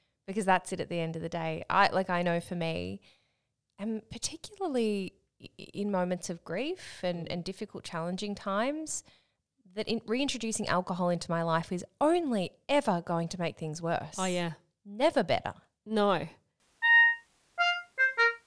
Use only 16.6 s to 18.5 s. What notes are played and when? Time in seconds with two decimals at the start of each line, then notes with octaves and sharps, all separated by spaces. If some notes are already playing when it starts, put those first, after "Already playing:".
16.83 A#5
17.59 F5
17.98 C5
18.18 A#4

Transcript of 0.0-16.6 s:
because that's it at the end of the day. I like I know for me, and particularly in moments of grief and, mm. and difficult, challenging times, that in, reintroducing alcohol into my life is only ever going to make things worse. Oh, yeah. Never better. No.